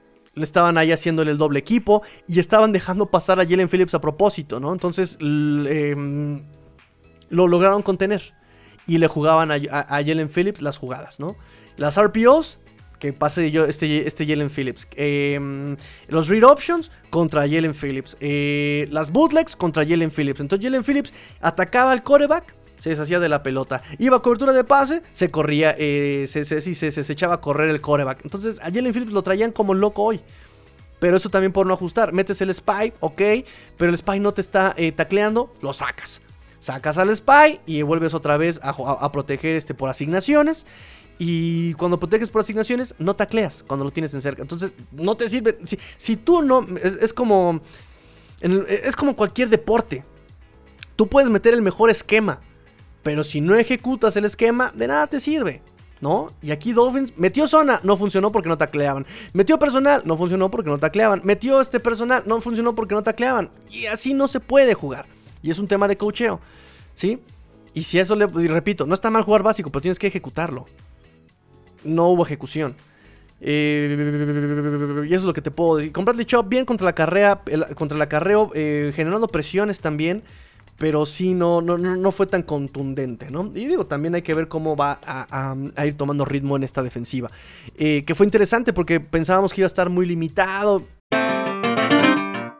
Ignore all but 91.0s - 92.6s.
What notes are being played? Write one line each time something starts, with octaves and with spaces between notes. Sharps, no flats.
A#2 A3 C4
G3
G3
A#2 A#3
A3 C4
A#2
A#3 D4
G3 C4 D#4
G3
A#2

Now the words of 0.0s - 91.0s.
Le estaban ahí haciéndole el doble equipo y estaban dejando pasar a Jalen Phillips a propósito, ¿no? Entonces em, lo lograron contener y le jugaban a, Jalen Phillips las jugadas, ¿no? Las RPOs, que pase yo este, este Jalen Phillips. Em, los read options contra Jalen Phillips. Eh, las bootlegs contra Jalen Phillips. Entonces Jalen Phillips atacaba al coreback se deshacía de la pelota. Iba a cobertura de pase, se corría, eh, se, se, se, echaba a correr el coreback. Entonces a Jalen Phillips lo traían como loco hoy. Pero eso también por no ajustar. Metes el spy, ok, pero el spy no te está eh, tacleando, lo sacas. Sacas al spy y vuelves otra vez a, proteger este, por asignaciones. Y cuando proteges por asignaciones, no tacleas cuando lo tienes en cerca. Entonces, no te sirve. Si, tú no. Es, como. es como cualquier deporte. Tú puedes meter el mejor esquema. Pero si no ejecutas el esquema, de nada te sirve. ¿No? Y aquí Dolphins metió zona, no funcionó porque no tacleaban. Metió personal, no funcionó porque no tacleaban. Metió este personal, no funcionó porque no tacleaban. Y así no se puede jugar. Y es un tema de cocheo. ¿Sí? Y si eso le. repito, no está mal jugar básico, pero tienes que ejecutarlo. No hubo ejecución. Eh, y eso es lo que te puedo decir. Con Bradley Chop bien contra la carrera. contra el acarreo. Eh, generando presiones también pero sí no, no, no fue tan contundente, ¿no? Y digo, también hay que ver cómo va a, ir tomando ritmo en esta defensiva. Eh, que fue interesante porque pensábamos que iba a estar muy limitado.